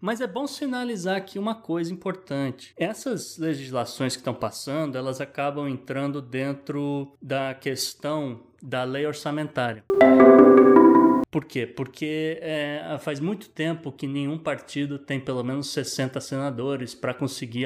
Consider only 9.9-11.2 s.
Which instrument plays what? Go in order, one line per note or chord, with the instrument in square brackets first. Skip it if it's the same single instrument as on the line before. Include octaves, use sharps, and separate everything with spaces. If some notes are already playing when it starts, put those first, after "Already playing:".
Already playing: [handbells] G4
[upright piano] C4 [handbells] E5
[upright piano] B3 [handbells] G4
[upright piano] D4 [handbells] G4
[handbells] G4
E4
E4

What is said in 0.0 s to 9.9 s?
Mas é bom sinalizar aqui uma coisa importante: essas legislações que estão passando, elas acabam entrando dentro da questão da lei orçamentária.